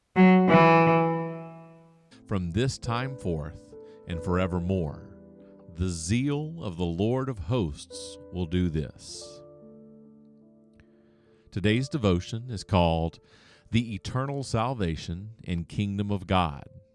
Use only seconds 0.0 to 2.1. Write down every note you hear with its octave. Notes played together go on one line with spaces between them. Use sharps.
F#3
E3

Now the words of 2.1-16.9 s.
from this time forth and forevermore. The zeal of the Lord of hosts will do this. Today's devotion is called The Eternal Salvation and Kingdom of God